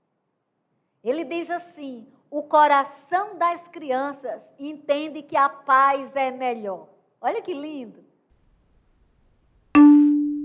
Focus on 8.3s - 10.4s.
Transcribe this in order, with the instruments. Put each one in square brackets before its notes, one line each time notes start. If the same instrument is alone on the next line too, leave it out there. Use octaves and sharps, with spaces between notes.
[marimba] D4